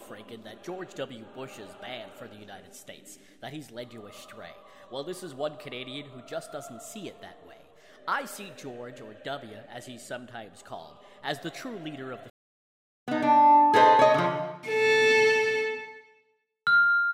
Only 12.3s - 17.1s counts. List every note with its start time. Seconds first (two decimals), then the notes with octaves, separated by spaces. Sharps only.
13.08 B3 D#4
13.22 D4
13.74 G#4 A4 B4 C5 D#5
13.99 C#5 D#5
14.14 D3 F3
14.68 A4
16.67 F6